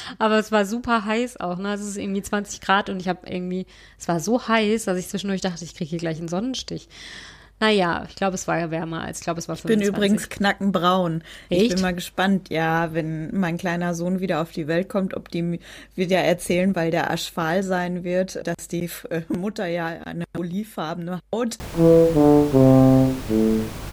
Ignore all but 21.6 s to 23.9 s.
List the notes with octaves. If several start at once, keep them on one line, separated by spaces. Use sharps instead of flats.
E3
D3
C3
A2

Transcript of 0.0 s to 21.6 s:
Aber es war super heiß auch, ne? Es ist irgendwie 20 Grad und ich habe irgendwie, es war so heiß, dass ich zwischendurch dachte, ich kriege hier gleich einen Sonnenstich. Naja, ich glaube, es war ja wärmer als, ich glaube, es war 25. Ich bin übrigens knackenbraun. Echt? Ich bin mal gespannt, ja, wenn mein kleiner Sohn wieder auf die Welt kommt, ob die wieder erzählen, weil der Aschfal sein wird, dass die äh, Mutter ja eine olivfarbene Haut